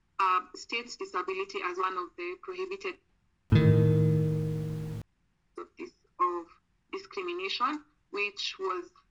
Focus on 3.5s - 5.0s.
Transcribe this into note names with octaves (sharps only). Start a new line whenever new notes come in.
A2 D#3